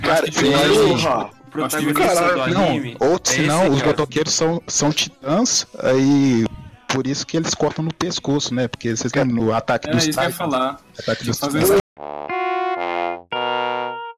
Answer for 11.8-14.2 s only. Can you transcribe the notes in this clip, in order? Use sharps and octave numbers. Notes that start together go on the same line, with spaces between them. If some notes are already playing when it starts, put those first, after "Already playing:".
D2
F4 F#4
F2
B2 A#4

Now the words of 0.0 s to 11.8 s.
Cara, Sim, Porra! protagonista Caralho, do não, anime. ou é senão esse os motoqueiros são, são titãs, aí por isso que eles cortam no pescoço, né? Porque vocês lembram no ataque É dos Titans? falar. Ataque dos Fazer Titans.